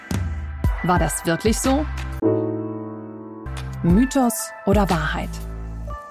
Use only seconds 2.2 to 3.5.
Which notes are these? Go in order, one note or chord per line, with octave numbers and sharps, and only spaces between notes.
A2 A3 D#4 F#4 A4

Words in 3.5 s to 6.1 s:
Mythos oder Wahrheit?